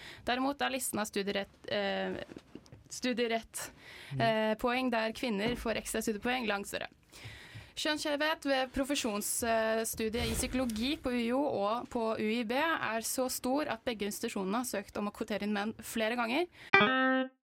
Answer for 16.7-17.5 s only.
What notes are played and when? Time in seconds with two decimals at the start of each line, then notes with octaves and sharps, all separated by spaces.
16.74 G4
16.80 G#3
16.87 C4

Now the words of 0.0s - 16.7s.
Derimot er listen av studierett, eh, studierettpoeng der kvinner får ekstra studiepoeng langt større. Kjønnsskjevhet ved profesjonsstudiet i psykologi på UiO og på UiB er så stor at begge institusjonene har søkt om å kvotere inn menn flere ganger,